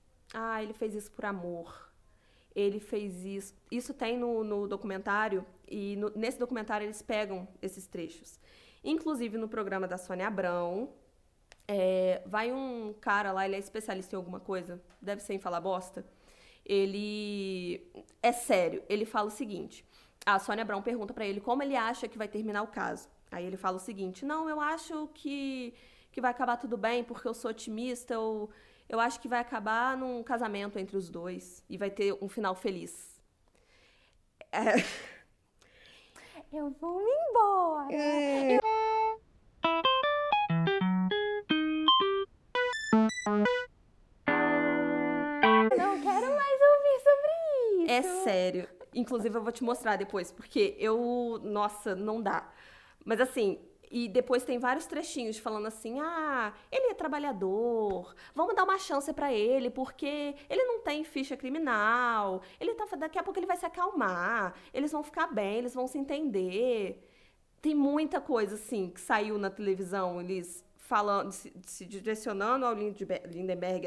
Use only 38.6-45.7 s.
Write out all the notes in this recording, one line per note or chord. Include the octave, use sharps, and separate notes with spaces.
A4
E4
C5
D5
G#5
E3
G4
F#3
G#4
D#4
C6
G4
B4
A6
A3
B6
G#3
B4
E2 D4
A3 G5 B5 C#6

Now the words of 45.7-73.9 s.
Eu não quero mais ouvir sobre isso. É sério. Inclusive, eu vou te mostrar depois, porque eu. Nossa, não dá. Mas assim, e depois tem vários trechinhos falando assim: ah, ele é trabalhador, vamos dar uma chance para ele, porque ele não tem ficha criminal, ele tá, daqui a pouco ele vai se acalmar, eles vão ficar bem, eles vão se entender. tem muita coisa, assim, que saiu na televisão, eles falando, se, se direcionando ao Lindenberg,